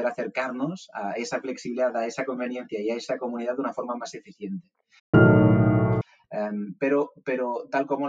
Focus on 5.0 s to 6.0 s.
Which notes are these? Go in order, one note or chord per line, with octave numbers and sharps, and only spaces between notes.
B1 A2 D#3 F#3 F6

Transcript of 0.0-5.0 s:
acercarnos a esa flexibilidad, a esa conveniencia y a esa comunidad de una forma más eficiente.